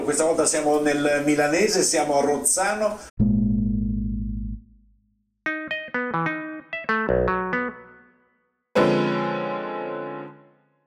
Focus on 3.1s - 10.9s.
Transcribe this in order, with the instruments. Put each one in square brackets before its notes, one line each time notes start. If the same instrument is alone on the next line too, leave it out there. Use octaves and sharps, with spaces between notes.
[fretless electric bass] G#1 A#2 G#3 A#3
[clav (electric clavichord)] D#4
D#5
B3
E3
D#4
E5
A3
B1
F#3
B3
[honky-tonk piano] D3 F3 G#3 C4 C#4 B4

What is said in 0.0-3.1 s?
Questa volta siamo nel Milanese, siamo a Rozzano.